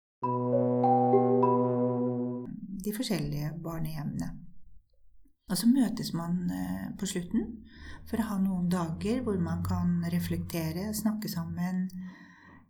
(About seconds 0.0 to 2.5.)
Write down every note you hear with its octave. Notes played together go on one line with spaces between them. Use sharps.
B2 B5
C#5
G5
G4
B5